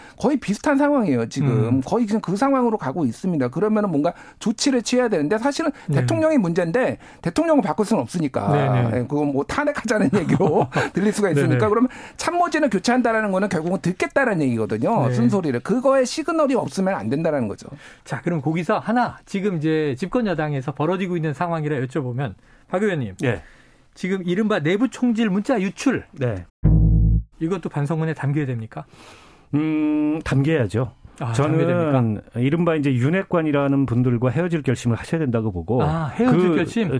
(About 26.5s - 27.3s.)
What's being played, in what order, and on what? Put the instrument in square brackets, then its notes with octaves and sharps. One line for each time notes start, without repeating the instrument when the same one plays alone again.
[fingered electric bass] A1 D#3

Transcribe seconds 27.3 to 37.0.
이것도 반성문에 담겨야 됩니까? 음, 담겨야죠. 아, 담겨야 됩니까? 저는 이른바 이제 윤핵관이라는 분들과 헤어질 결심을 하셔야 된다고 보고 아, 헤어질 그, 결심?